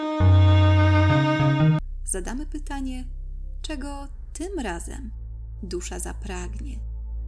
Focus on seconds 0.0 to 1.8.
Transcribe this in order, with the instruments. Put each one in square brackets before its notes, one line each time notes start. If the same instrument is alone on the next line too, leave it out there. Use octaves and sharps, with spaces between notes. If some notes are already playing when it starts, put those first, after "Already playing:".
Already playing: [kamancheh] D#4
[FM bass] F#2
C#3
C#3
D#3